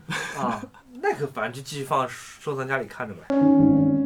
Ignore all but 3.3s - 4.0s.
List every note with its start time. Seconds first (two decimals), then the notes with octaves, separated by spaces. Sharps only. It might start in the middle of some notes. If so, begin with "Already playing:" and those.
Already playing: C#4
3.41 D#3
3.59 G#1
3.78 G#1